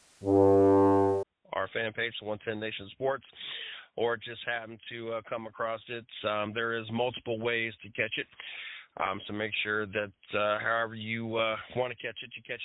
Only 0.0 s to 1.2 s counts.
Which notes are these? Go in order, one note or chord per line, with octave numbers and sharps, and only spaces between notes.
G2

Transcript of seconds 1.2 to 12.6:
our fan page, the 110 Nation Sports, or just happen to uh, come across it, um, there is multiple ways to catch it. Um, so make sure that uh, however you uh, want to catch it, you catch